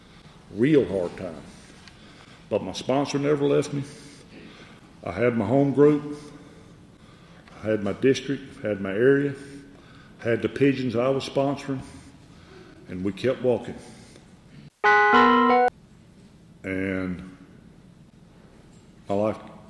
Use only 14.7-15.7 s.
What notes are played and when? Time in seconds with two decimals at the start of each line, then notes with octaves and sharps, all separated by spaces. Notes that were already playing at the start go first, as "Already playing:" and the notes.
14.84 G#4 G#5 C6 F#6 B6
15.13 B3 A#4 B5 C6 E6 A#6
15.49 B4 F#5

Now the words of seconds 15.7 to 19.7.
And my life